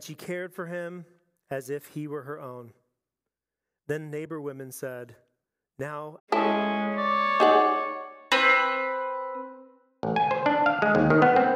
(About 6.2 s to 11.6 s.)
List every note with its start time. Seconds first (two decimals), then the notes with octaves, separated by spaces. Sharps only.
6.32 G#3 C#4 E4 A4
6.97 C#5 D5
7.40 D#4 G#4 F#5
8.32 C4 B4
10.03 A1
10.16 G#5
10.31 C5
10.46 D4
10.66 F5
10.82 G#3
10.95 D#2
11.10 D#3
11.22 B3
11.36 C4